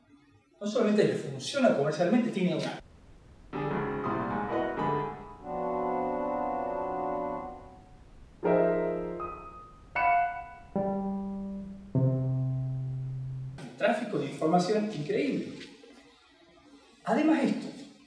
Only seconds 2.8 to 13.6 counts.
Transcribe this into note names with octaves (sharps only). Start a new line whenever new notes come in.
D3 G3 G#4
G#1 G#2 C#3
C2 A#2 G3 E4 C6 D#6
A1 G#2
E4 F#4 A#4 B4 D#5 F#5
G#2 D3 G3 A3 G#4 B5
F3 F#3 B3 C4 D4 F#4
F3 D#4 G#4 A#4 C5 E5
D#6
F5 F#5 B5 F#6 C#7 E7
G3
C3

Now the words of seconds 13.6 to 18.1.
tráfico de información increíble. Además esto,